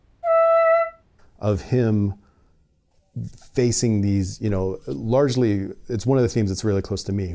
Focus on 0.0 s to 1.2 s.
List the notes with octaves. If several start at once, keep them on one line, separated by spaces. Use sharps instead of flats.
F5
E5